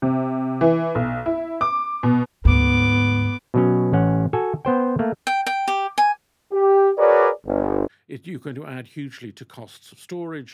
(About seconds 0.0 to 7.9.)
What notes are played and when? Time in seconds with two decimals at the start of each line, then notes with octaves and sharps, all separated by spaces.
0.02 C3
0.61 E3
0.95 B1
1.26 E4
1.61 D6
2.03 B2
2.45 D2 G#2 B3 D6
3.54 B2 F#3 C#4
3.93 A1 C#4 F#5
4.33 F#4 A4 G#5
4.65 B3 C5 G5
4.99 A3 A#3
5.27 G5
5.46 G5
5.68 G4
5.98 G#5
6.52 G4
6.98 F#4 G#4 A#4 B4 C#5 D5
7.46 G1